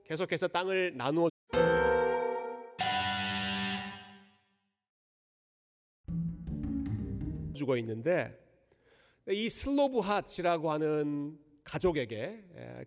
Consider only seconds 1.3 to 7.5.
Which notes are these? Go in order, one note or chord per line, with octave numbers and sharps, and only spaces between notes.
C#2 E3 B3 G4 A4 A#4 C5 F5
G3 B4 F#5
E3
E3
D2
C#4
G#1
C2
D#3
F1